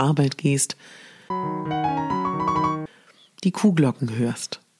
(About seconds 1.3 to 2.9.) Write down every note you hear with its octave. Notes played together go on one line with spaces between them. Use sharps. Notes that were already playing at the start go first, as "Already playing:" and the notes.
Already playing: F#3 B5
D#3
D#3
F#5
C#4 G#5
A#5
F#3 B5
C#6
D#3
B5
C#6
D#3 B5
C#6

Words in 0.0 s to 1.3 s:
Arbeit gehst,